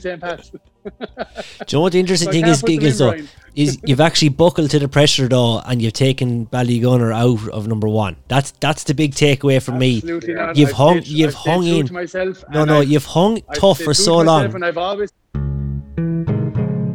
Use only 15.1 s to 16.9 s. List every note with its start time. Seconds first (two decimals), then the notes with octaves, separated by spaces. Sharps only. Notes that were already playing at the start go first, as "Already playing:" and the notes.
15.35 C#2
15.98 E3
16.27 A2 C3 D#3 G#3
16.55 A#2 C#3 F3 G#3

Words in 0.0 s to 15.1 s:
St. Pat's. Do you know what the interesting So thing can't is, put them Giggles, in, though? Is you've actually buckled to the pressure though, and you've taken Ballygunner out of number one. That's that's the big takeaway for me. Absolutely not. You've I've hung- stayed- you've I've hung in. To myself, No, no, I've- you've hung I've tough for so to long. And I've always